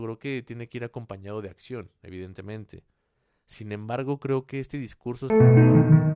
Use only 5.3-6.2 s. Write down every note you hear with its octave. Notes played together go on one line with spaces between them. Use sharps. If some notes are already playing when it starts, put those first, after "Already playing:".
Already playing: A3 A4
B2
D#4
D#3
D#3